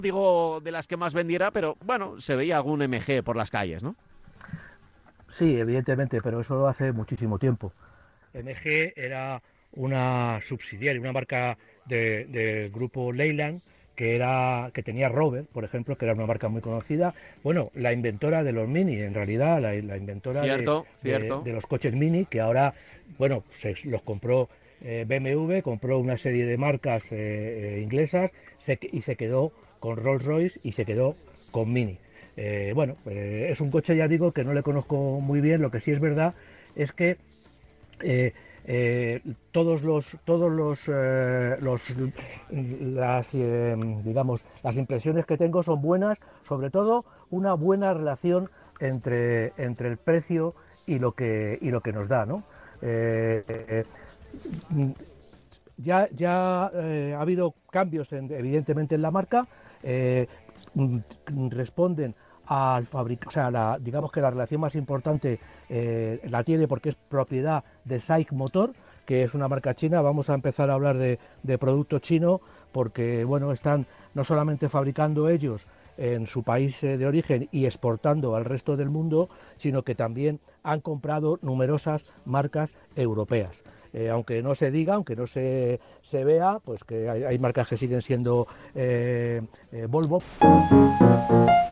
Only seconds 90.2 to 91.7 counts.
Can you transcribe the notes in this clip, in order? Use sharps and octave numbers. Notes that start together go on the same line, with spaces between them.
F2 D#3 A#3 C#4 G#5
F#2 C#3 G#3
A#2 F#3 B3
A#2 F3 A#3
F5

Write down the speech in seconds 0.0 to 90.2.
digo de las que más vendiera, pero bueno, se veía algún MG por las calles, ¿no? Sí, evidentemente, pero eso hace muchísimo tiempo. MG era una subsidiaria, una marca del grupo Leyland que era que tenía Robert, por ejemplo, que era una marca muy conocida. Bueno, la inventora de los Mini, en realidad, la, inventora de, los coches Mini, que ahora, bueno, se, los compró eh, BMW, compró una serie de marcas eh, eh, inglesas y se quedó con Rolls Royce y se quedó con Mini. bueno, es un coche, ya digo, que no le conozco muy bien. Lo que sí es verdad es que eh, eh, todos los todos los, eh, los las digamos las impresiones que tengo son buenas sobre todo una buena relación entre entre el precio y lo que, y lo que nos da, ¿no? Ya ya ha habido cambios evidentemente en la marca, responden al sea, digamos que la relación más importante la tiene porque es propiedad de SAIC Motor, que es una marca china. Vamos a empezar a hablar de, de producto chino porque, bueno, están no solamente fabricando ellos en su país eh, de origen y exportando al resto del mundo, sino que también han comprado numerosas marcas europeas. Eh, aunque no se diga, aunque no se, se vea, pues que hay, marcas que siguen siendo eh, Volvo,